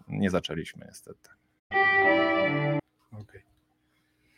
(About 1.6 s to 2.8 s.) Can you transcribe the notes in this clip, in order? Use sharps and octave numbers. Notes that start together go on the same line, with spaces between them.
G4
E4 D5
D3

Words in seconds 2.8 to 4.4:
Okej. Okay.